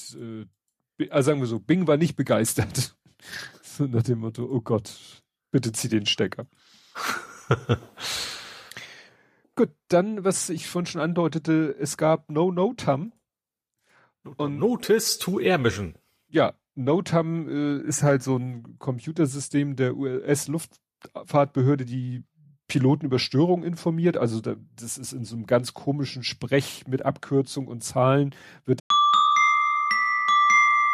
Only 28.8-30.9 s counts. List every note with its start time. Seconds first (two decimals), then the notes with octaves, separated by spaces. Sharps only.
28.90 D6
29.14 D#6
29.36 C7
29.91 B6
30.28 D6
30.50 C7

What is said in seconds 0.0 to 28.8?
äh, also sagen wir so, Bing war nicht begeistert. so nach dem Motto, oh Gott, bitte zieh den Stecker. Gut, dann, was ich vorhin schon andeutete, es gab No NOTAM. Und Notice to Air Mission. Ja, NOTAM äh, ist halt so ein Computersystem der US-Luftfahrtbehörde, die Piloten über Störungen informiert. Also da, das ist in so einem ganz komischen Sprech mit Abkürzung und Zahlen, wird